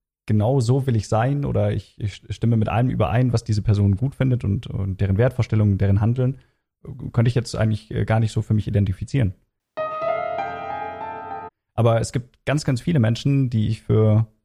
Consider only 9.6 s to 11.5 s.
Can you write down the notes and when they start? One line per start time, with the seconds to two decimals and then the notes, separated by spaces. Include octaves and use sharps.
9.77 D#5
10.02 E5
10.08 F5
10.38 G5
10.70 G#5
11.01 A5
11.31 G5